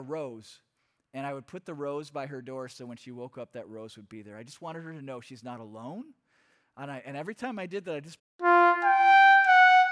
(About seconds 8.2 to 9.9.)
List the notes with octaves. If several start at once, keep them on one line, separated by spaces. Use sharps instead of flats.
F4
G5
F#5